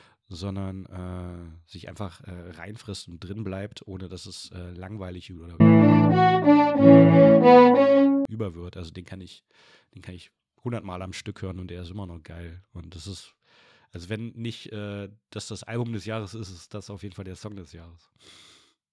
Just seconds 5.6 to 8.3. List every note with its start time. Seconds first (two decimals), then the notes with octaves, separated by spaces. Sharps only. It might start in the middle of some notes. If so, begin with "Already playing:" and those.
Already playing: A2 E3
5.80 D4
6.13 F#4
6.46 D4
6.78 A2 E3 C#4
7.11 C#4
7.43 B3
7.76 C#4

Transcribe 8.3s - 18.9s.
über wird. Also den kann ich, den kann ich hundertmal am Stück hören und der ist immer noch geil. Und das ist, also wenn nicht äh, dass das Album des Jahres ist, ist das auf jeden Fall der Song des Jahres.